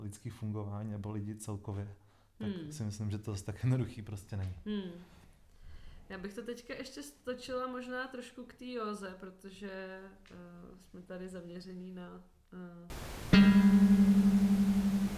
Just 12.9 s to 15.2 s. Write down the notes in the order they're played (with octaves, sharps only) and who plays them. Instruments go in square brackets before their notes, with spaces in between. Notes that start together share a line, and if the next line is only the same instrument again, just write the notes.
[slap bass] G3 G#3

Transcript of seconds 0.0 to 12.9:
lidský fungování nebo lidi celkově, tak hmm. si myslím, že to tak jednoduchý prostě není. Hmm. Já bych to teďka ještě stočila možná trošku k té Joze, protože uh, jsme tady zaměření na uh,